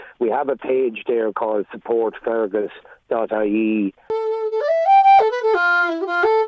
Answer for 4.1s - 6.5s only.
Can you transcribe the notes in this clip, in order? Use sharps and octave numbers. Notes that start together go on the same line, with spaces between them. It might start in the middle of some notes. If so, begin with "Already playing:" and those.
Already playing: A4
A4
D5
E5
G5
G5
A4
B4
A4
F4
E4
G4
F4
A4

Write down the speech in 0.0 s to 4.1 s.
we have a page there called supportfergus.ie,